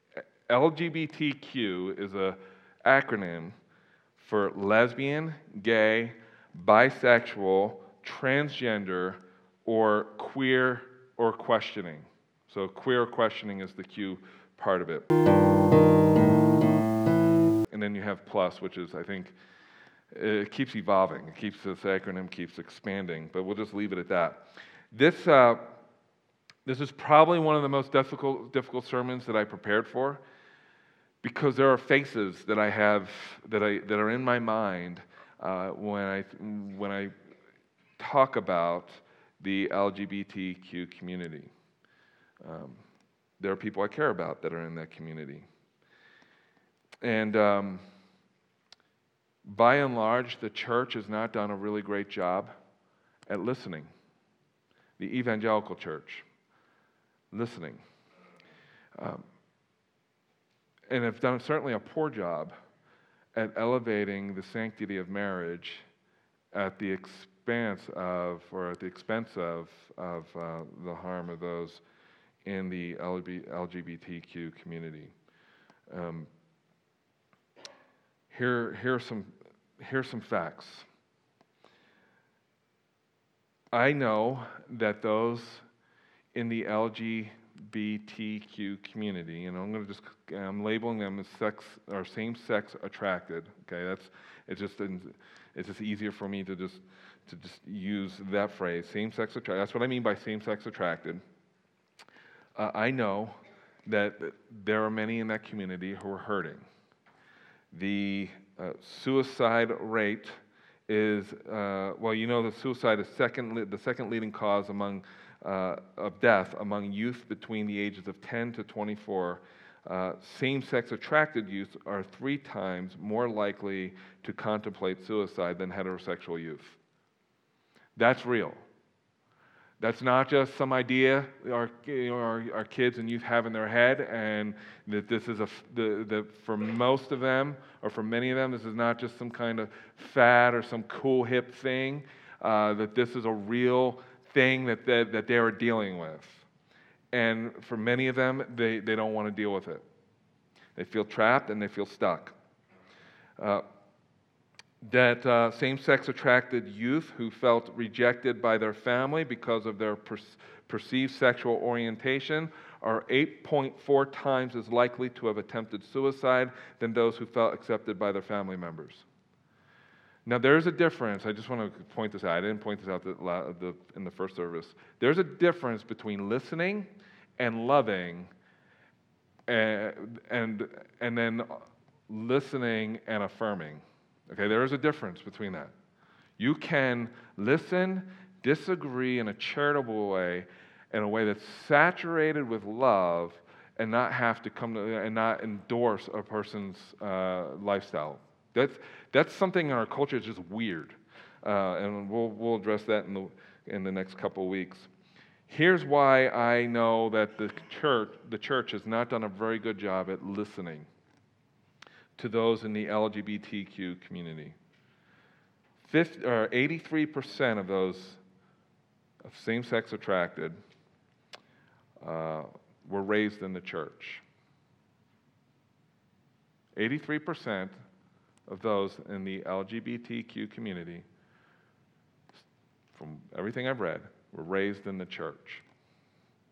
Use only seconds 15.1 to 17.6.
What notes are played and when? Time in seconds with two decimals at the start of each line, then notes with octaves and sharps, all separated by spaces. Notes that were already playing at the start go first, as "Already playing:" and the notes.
Already playing: D#3 F4
15.26 G2
15.72 D#3
16.16 A2
16.61 A2
17.06 E3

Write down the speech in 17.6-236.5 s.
And then you have plus, which is, I think, it keeps evolving. It keeps this acronym keeps expanding, but we'll just leave it at that. This, uh, this is probably one of the most difficult, difficult sermons that I prepared for because there are faces that I have that, I, that are in my mind uh, when, I, when I talk about the LGBTQ community. Um, there are people I care about that are in that community. And um, by and large, the church has not done a really great job at listening. The evangelical church, listening. Um, and have done certainly a poor job at elevating the sanctity of marriage at the expense of, or at the expense of, of uh, the harm of those in the LGBTQ community. Um, here, here, are some, here are some facts. I know that those in the LGBTQ community, and I'm going to just I'm labeling them as sex or same-sex attracted. Okay, that's it's just it's just easier for me to just to just use that phrase, same-sex attracted. That's what I mean by same-sex attracted. Uh, I know that there are many in that community who are hurting. The uh, suicide rate is, uh, well, you know, the suicide is second, the second leading cause among, uh, of death among youth between the ages of 10 to 24. Uh, same sex attracted youth are three times more likely to contemplate suicide than heterosexual youth. That's real. That's not just some idea our, you know, our, our, kids and youth have in their head, and that this is a, the, the, for most of them, or for many of them, this is not just some kind of fad or some cool hip thing, uh, that this is a real thing that, that, that they are dealing with. And for many of them, they, they don't want to deal with it. They feel trapped and they feel stuck. Uh, that uh, same sex attracted youth who felt rejected by their family because of their per- perceived sexual orientation are 8.4 times as likely to have attempted suicide than those who felt accepted by their family members. Now, there's a difference. I just want to point this out. I didn't point this out in the first service. There's a difference between listening and loving, and, and, and then listening and affirming. Okay, there is a difference between that. You can listen, disagree in a charitable way, in a way that's saturated with love, and not have to come to and not endorse a person's uh, lifestyle. That's that's something in our culture is just weird, uh, and we'll we'll address that in the in the next couple of weeks. Here's why I know that the church the church has not done a very good job at listening to those in the LGBTQ community. 50, or 83% of those of same sex attracted uh, were raised in the church. 83% of those in the LGBTQ community, from everything I've read, were raised in the church.